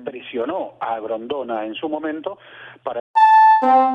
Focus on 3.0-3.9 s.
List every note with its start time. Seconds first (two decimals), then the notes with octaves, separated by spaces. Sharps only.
3.16 A5
3.62 C4